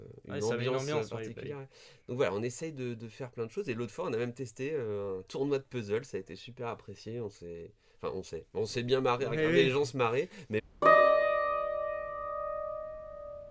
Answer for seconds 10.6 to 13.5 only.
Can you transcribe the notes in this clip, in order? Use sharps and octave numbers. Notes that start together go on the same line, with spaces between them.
D5 D#5